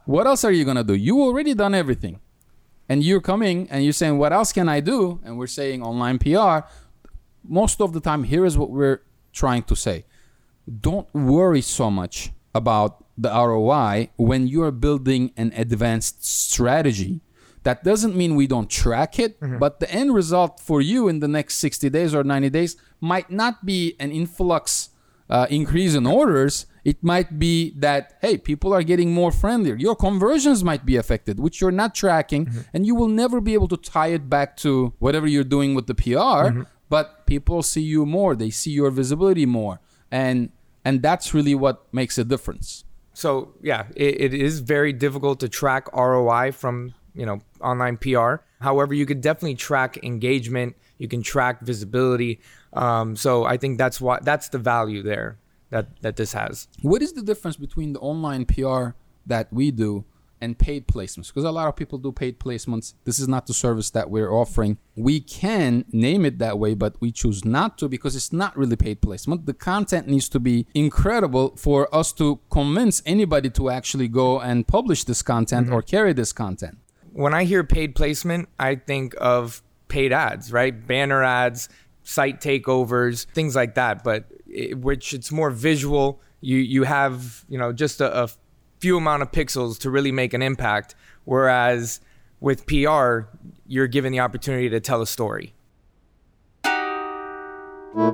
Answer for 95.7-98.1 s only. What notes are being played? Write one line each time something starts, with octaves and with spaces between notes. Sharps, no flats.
D#4 F#4 G4
A#2 A3 E4